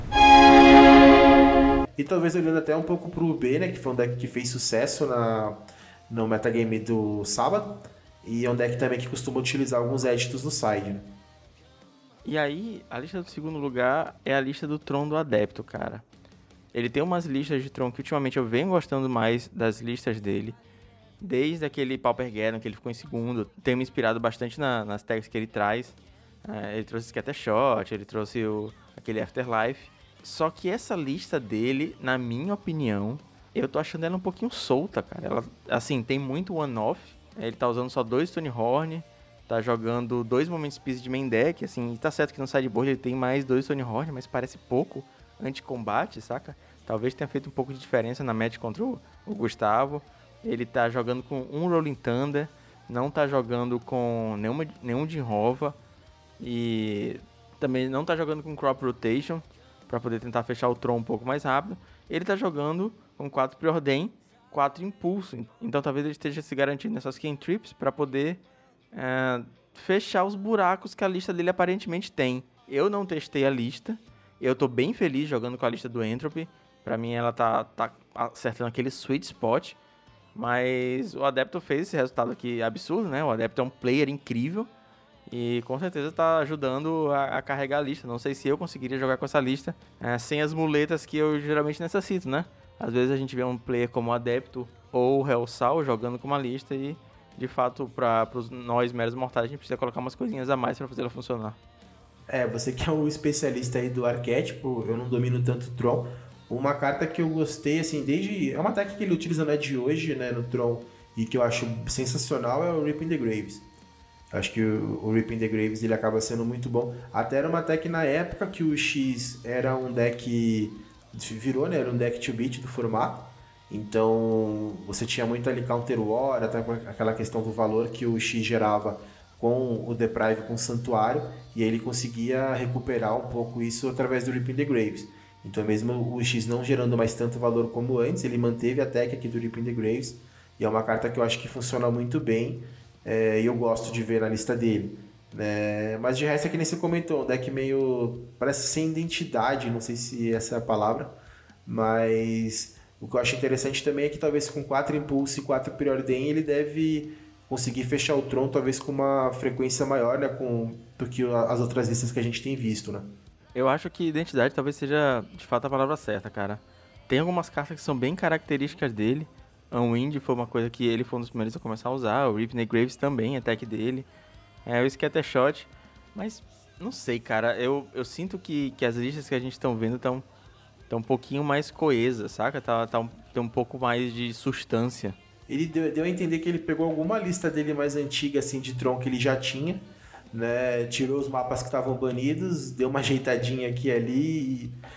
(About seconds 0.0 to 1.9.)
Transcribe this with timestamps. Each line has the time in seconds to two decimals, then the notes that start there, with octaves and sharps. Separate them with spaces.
0.14 C#4 F4 G#4 G#5
0.53 G#5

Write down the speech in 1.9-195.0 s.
E talvez olhando até um pouco pro B, né? Que foi um deck que fez sucesso na, no metagame do sábado. E é um deck também que costuma utilizar alguns éditos no side, né? E aí, a lista do segundo lugar é a lista do Tron do Adepto, cara. Ele tem umas listas de Tron que ultimamente eu venho gostando mais das listas dele. Desde aquele Pauper Geddon que ele ficou em segundo. Tem me inspirado bastante na, nas tags que ele traz. É, ele trouxe Scattershot, ele trouxe o, aquele Afterlife. Só que essa lista dele, na minha opinião, eu tô achando ela um pouquinho solta, cara. Ela, assim, tem muito one-off. Ele tá usando só dois Tony Horn, tá jogando dois Moments Piece de main deck, assim, tá certo que no sideboard ele tem mais dois Tony Horn, mas parece pouco anti-combate, saca? Talvez tenha feito um pouco de diferença na match contra o, Gustavo. Ele tá jogando com um Rolling Thunder, não tá jogando com nenhuma, nenhum de Rova e também não tá jogando com Crop Rotation para poder tentar fechar o Tron um pouco mais rápido. Ele tá jogando com 4 Preordain, 4 Impulso. Então talvez ele esteja se garantindo nessas trips para poder é, fechar os buracos que a lista dele aparentemente tem. Eu não testei a lista. Eu tô bem feliz jogando com a lista do Entropy. Para mim ela tá, tá acertando aquele sweet spot. Mas o Adepto fez esse resultado aqui absurdo, né? O Adepto é um player incrível. E com certeza está ajudando a, a, carregar a lista. Não sei se eu conseguiria jogar com essa lista é, sem as muletas que eu geralmente necessito, né? Às vezes a gente vê um player como Adepto ou Hellsal jogando com uma lista e, de fato, para nós meros mortais, a gente precisa colocar umas coisinhas a mais para fazer ela funcionar. É, você que é o especialista aí do arquétipo, eu não domino tanto Tron, uma carta que eu gostei, assim, desde. É uma tech que ele utiliza né, de hoje, né, no Tron, e que eu acho sensacional é o Ripping the Graves. Acho que o, o Ripping the Graves ele acaba sendo muito bom. Até era uma tech na época que o X era um deck. Virou, né? Era um deck 2-bit do formato. Então você tinha muito ali Counter War, até aquela questão do valor que o X gerava com o Deprive com o Santuário, e ele conseguia recuperar um pouco isso através do Ripping the Graves. Então, mesmo o X não gerando mais tanto valor como antes, ele manteve a tech aqui do Rip in the Graves. E é uma carta que eu acho que funciona muito bem é, e eu gosto de ver na lista dele. É, mas de resto é que nem você comentou, um deck meio. parece sem identidade, não sei se essa é a palavra, mas o que eu acho interessante também é que talvez com 4 Impulse e 4 Preordain ele deve conseguir fechar o Tron talvez com uma frequência maior né, com, do que as outras listas que a gente tem visto, né? Eu acho que identidade talvez seja de fato a palavra certa, cara. Tem algumas cartas que são bem características dele. Unwind foi uma coisa que ele foi um dos primeiros a começar a usar. O Ripney Graves também, attack dele. É, o Scattershot. Mas, não sei, cara. Eu, eu sinto que, que as listas que a gente estão vendo estão tão um pouquinho mais coesas, saca? Tá, tá um, tem um pouco mais de substância. Ele deu, deu a entender que ele pegou alguma lista dele mais antiga, assim, de Tron que ele já tinha né, tirou os mapas que estavam banidos, deu uma ajeitadinha aqui e ali e,